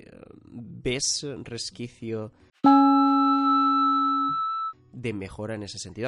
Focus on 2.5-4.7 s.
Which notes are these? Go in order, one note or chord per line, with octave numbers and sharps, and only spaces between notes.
C#4 G#5 E6